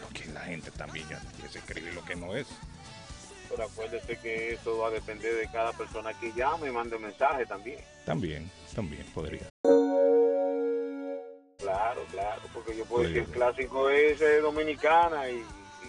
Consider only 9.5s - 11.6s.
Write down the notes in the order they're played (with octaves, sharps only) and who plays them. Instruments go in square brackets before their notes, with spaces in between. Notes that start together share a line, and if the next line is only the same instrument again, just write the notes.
[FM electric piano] C#4 A#4 C#5 F#5